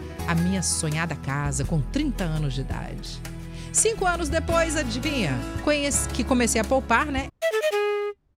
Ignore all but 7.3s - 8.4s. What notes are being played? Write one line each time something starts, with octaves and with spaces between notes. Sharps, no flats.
E5
A4
D#5
G#4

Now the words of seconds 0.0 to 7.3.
a minha sonhada casa com 30 anos de idade. Cinco anos depois, adivinha? Conheci, que comecei a poupar, né?